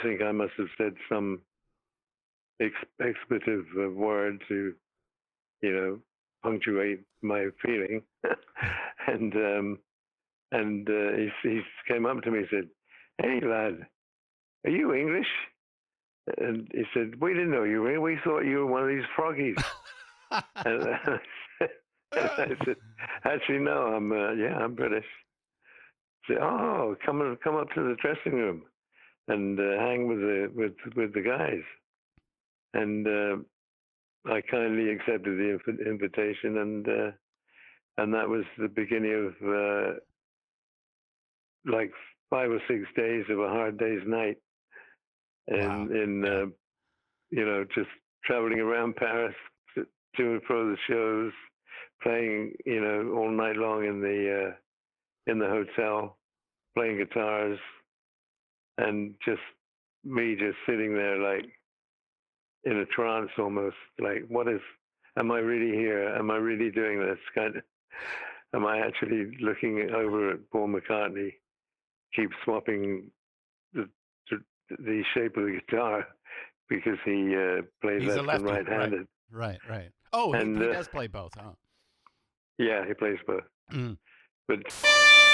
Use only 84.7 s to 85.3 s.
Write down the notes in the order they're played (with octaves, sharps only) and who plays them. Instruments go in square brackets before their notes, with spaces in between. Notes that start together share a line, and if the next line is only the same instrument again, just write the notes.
[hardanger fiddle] D5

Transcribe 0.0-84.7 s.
think I must have said some ex- expletive uh, word to, you know, punctuate my feeling, and um, and uh, he, he came up to me and said, "Hey lad, are you English?" And he said, "We didn't know you were. We thought you were one of these froggies." and, uh, I said, "Actually, no. I'm uh, yeah, I'm British." Say, "Oh, come come up to the dressing room and uh, hang with the with with the guys." And uh, I kindly accepted the inv- invitation, and uh, and that was the beginning of uh, like five or six days of a hard day's night, and Wow. in uh, you know just traveling around Paris to, to and fro the shows, playing you know all night long in the uh, in the hotel, playing guitars, and just me just sitting there like in a trance almost like what is am i really here am i really doing this kind of am i actually looking over at paul mccartney keep swapping the the shape of the guitar because he uh, plays He's left and right handed Right, right. Oh, he, And, he uh, does play both, huh? yeah he plays both Mm. but